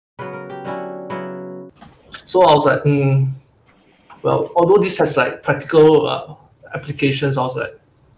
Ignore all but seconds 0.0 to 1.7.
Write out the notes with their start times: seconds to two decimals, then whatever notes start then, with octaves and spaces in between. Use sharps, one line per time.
0.19 C#3 F#3 B3 B4
0.33 A#4
0.50 G4
0.65 D3 F#3 C#4 E4
1.10 C#3 F#3 B3 E4